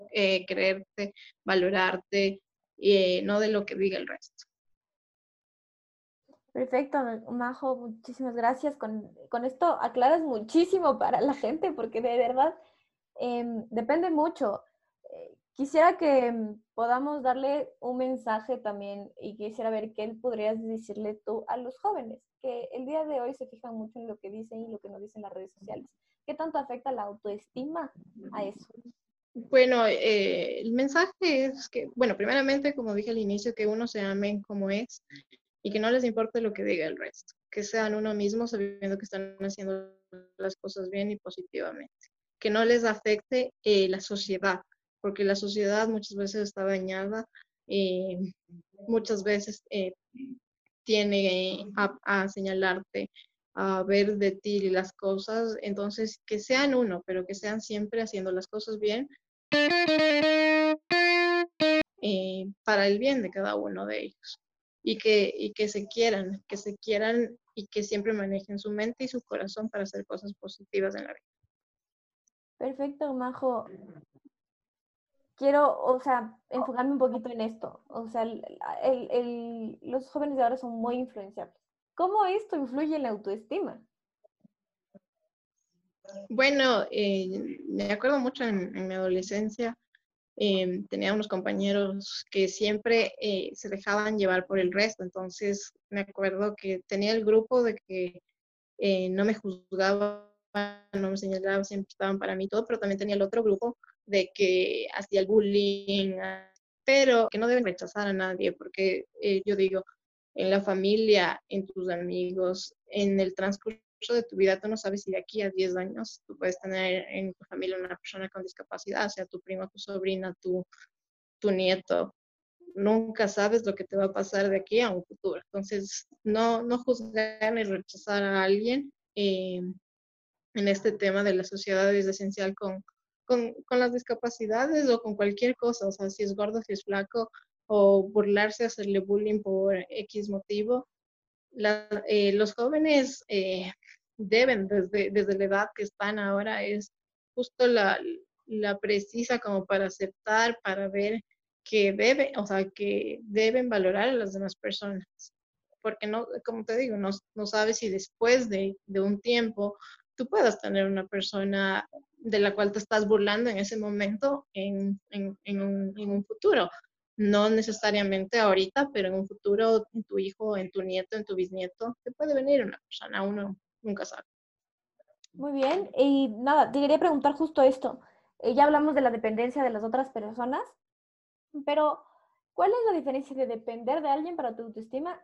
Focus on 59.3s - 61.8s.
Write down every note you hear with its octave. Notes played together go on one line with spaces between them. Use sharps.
D4
F4
D#4
D#4
D4
D#4
F4
D#4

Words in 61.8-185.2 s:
eh, para el bien de cada uno de ellos y que, y que se quieran, que se quieran y que siempre manejen su mente y su corazón para hacer cosas positivas en la vida. Perfecto, Majo. Quiero, o sea, enfocarme un poquito en esto. O sea, el, los jóvenes de ahora son muy influenciables. ¿Cómo esto influye en la autoestima? Bueno, eh, me acuerdo mucho en, mi adolescencia, eh, tenía unos compañeros que siempre eh, se dejaban llevar por el resto, entonces me acuerdo que tenía el grupo de que no me juzgaban, no me señalaban, siempre estaban para mí todo, pero también tenía el otro grupo de que hacía el bullying, pero que no deben rechazar a nadie, porque yo digo, en la familia, en tus amigos, en el transcurso de tu vida, tú no sabes si de aquí a 10 años tú puedes tener en tu familia una persona con discapacidad, sea tu prima, tu sobrina, tu, tu nieto. Nunca sabes lo que te va a pasar de aquí a un futuro. Entonces, no, no juzgar ni rechazar a alguien eh, en este tema de la sociedad es esencial con, con, con, las discapacidades o con cualquier cosa. O sea, si es gordo, si es flaco, o burlarse, hacerle bullying por X motivo eh, los jóvenes eh, deben, desde, desde la edad que están ahora, es justo la, la precisa como para aceptar, para ver que debe, o sea, que deben valorar a las demás personas. Porque no, como te digo, no, no sabes si después de, de, un tiempo tú puedas tener una persona de la cual te estás burlando en ese momento en, en, un futuro no necesariamente ahorita, pero en un futuro, en tu hijo, en tu nieto, en tu bisnieto, te puede venir una persona, uno nunca sabe. Muy bien, y nada, te quería preguntar justo esto. Eh, ya hablamos de la dependencia de las otras personas, pero ¿cuál es la diferencia de depender de alguien para tu autoestima